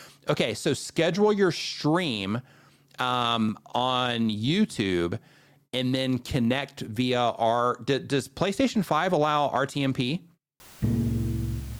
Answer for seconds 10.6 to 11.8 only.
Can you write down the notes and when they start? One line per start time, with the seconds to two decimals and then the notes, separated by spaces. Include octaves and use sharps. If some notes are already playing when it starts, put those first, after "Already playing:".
10.82 C2 A2 G#3 A#3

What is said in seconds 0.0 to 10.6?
Okay, so schedule your stream um, on YouTube and then connect via our. D- does PlayStation 5 allow RTMP?